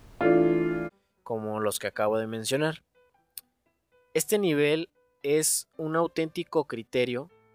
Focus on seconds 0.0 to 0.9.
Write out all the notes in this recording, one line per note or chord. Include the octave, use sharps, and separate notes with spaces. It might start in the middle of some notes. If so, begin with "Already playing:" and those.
E3 A3 D4 F4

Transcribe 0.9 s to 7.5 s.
como los que acabo de mencionar. Este nivel es un auténtico criterio